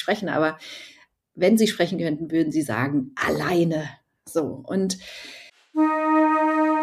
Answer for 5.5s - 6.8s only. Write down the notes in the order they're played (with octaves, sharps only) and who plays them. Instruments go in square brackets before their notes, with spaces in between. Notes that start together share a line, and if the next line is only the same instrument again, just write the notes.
[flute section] D#4